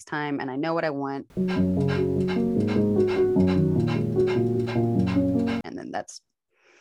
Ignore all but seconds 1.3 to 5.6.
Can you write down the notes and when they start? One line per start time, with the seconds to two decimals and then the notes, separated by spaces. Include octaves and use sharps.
1.37 F#3
1.56 F#2
1.77 C#3
1.96 F#4
2.16 F#3
2.36 A#3
2.56 G#2
2.76 G#2
2.96 F#4
3.16 F#4
3.36 F#2
3.56 D#3
3.76 A#2
3.95 G#3
4.16 F#4
4.36 A#2
4.55 F#4
4.75 A#2
4.95 F#2
5.15 C#4
5.35 A#3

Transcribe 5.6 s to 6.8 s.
And then that's,